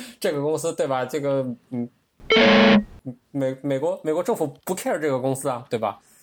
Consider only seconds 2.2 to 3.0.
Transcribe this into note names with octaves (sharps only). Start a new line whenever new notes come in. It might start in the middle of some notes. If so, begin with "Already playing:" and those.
G#3 A#3 A4 C#5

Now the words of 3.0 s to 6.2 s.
美美国美国政府不 care 这个公司啊，对吧？